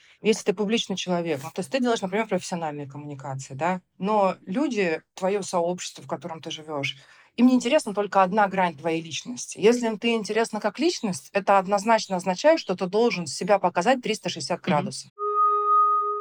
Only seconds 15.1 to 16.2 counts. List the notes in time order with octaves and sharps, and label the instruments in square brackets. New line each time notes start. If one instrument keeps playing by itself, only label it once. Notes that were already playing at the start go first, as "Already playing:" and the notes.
[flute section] G#4 D#6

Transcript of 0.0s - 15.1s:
если ты публичный человек, то есть ты делаешь, например, профессиональные коммуникации, да, но люди, твое сообщество, в котором ты живешь, им не интересна только одна грань твоей личности. Если ты интересна как личность, это однозначно означает, что ты должен себя показать 360 градусов.